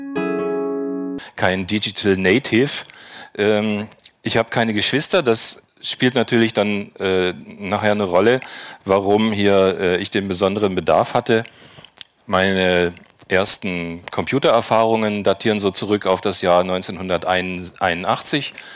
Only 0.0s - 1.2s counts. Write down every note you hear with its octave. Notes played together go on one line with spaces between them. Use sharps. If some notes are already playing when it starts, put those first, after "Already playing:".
Already playing: C#4
F#3 E4 G#4
C#4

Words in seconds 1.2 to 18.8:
kein Digital Native. Ähm, ich habe keine Geschwister, das spielt natürlich dann äh, nachher eine Rolle, warum hier äh, ich den besonderen Bedarf hatte. Meine ersten Computererfahrungen datieren so zurück auf das Jahr 1981